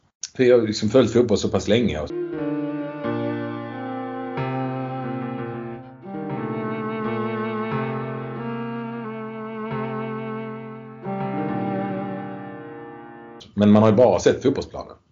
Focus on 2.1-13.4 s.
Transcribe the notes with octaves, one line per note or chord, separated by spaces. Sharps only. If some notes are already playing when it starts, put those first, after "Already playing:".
Already playing: D#3 F4
D#3
D3 D4
A#2
C4
C3
A#2
A#2
A#2
A#2
G3
D#3
D3
C3
A#2 A3
A#2
C3
A#3
A3
C3
C3 G3
C3
D3
D#3
A#2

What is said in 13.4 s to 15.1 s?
Men man har ju bara sett fotbollsplanen.